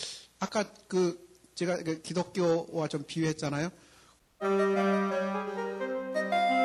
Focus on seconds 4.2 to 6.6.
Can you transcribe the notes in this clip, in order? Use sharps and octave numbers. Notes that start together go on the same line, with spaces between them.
G3 D#5
D#5
G3 F5
D#5
G3 C#5
G#4
G3
A#4
C4 C5
G3 D#5
F5
C4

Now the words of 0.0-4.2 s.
아까 그 제가 그 기독교와 좀 비유했잖아요.